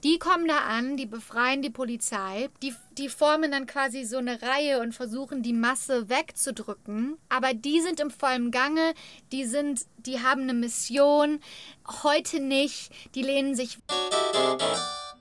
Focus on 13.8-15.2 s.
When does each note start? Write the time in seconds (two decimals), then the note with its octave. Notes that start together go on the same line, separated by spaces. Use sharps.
13.89 D4 F#4 C#5
14.11 E4 F#4 G4 A4 D#5
14.33 C3 G#3 D4 G#4 A4
14.59 A2 D#3 E3 A3 C#4
14.74 D5 F#5 G5